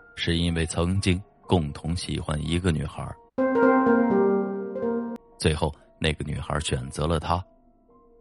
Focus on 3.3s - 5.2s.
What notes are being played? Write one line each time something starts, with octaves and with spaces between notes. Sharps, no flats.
C4 C5
A#4
C4 C5
A#3 A#4
G3 G4
C5
A#3 A#4